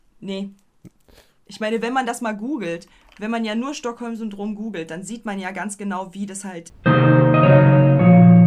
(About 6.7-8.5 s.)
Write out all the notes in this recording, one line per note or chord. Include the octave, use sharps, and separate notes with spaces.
C3 D#3 A#3 D#4 C5
D#5
C#3 F#3 A#3 D#4 C#5
A#2 F3 C#5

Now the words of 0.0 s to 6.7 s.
Nee. Ich meine, wenn man das mal googelt, wenn man ja nur Stockholm-Syndrom googelt, dann sieht man ja ganz genau, wie das halt